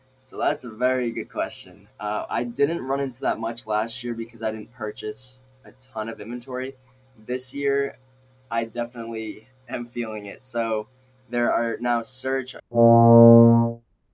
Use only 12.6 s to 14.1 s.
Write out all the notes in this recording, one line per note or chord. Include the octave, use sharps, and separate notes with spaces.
A#2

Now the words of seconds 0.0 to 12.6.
So that's a very good question. Uh, I didn't run into that much last year because I didn't purchase a ton of inventory. This year, I definitely am feeling it. So there are now surge.